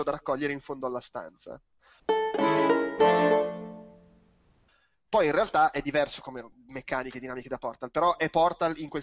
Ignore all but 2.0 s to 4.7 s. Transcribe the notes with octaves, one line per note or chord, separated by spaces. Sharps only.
A4
G#4
D#3 G#3 C#4 E4 A4
A#4
F3 A3 D4 A4
A4